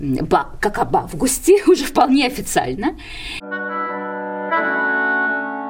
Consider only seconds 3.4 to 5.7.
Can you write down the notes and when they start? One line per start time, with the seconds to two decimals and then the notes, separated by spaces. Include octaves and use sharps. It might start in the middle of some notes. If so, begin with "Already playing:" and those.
Already playing: B2 G3 D4
3.50 F#4
3.67 E4
3.85 B2 G3 D4
4.51 E4
4.55 D3 A3 C#4 F#4
5.26 D3 A3 C#4